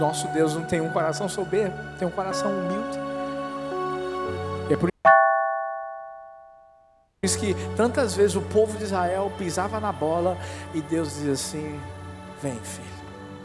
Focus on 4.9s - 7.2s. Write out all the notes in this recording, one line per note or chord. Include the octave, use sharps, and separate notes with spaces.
E5 G5 C#6 F#6 A6